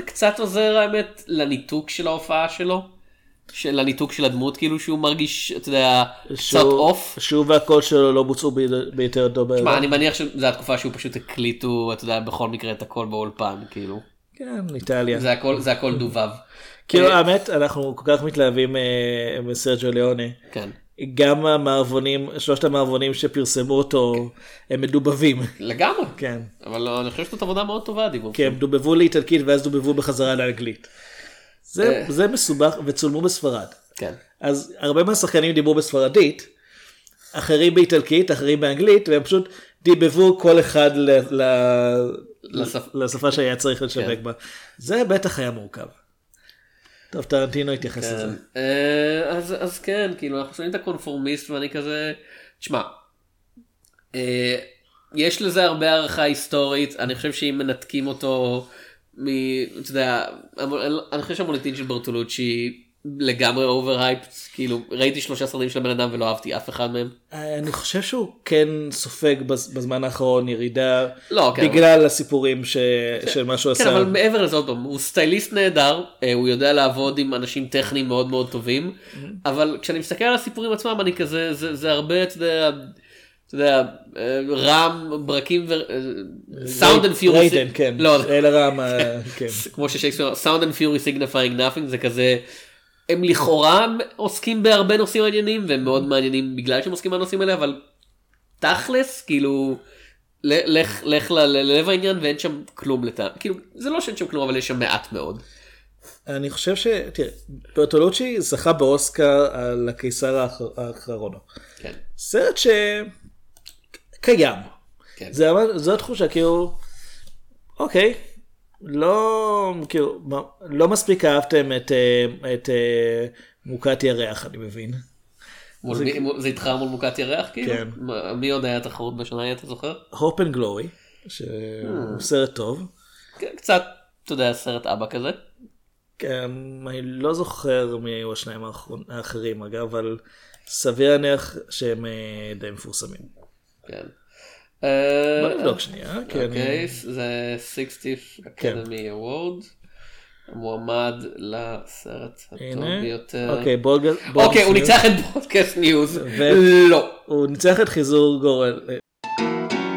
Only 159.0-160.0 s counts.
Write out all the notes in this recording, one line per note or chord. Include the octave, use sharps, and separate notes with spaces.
A5
E3 F#3 A#3 E4
E3 F#3 G3 B3 C#4